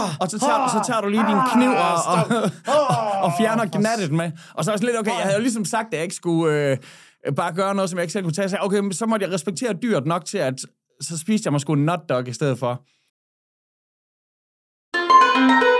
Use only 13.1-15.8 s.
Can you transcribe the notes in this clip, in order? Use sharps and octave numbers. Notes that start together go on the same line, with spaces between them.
F4
C6
B4
C4
A#5
B4